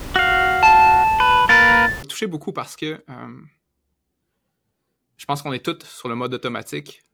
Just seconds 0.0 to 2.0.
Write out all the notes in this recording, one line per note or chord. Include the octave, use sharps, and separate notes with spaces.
F#4 F5
A5
B4
A#3 A#4 B4 A6